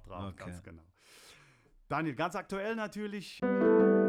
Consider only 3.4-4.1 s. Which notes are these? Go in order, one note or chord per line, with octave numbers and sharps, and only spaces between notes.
G3 B3
A3 E4 A4
G3 B3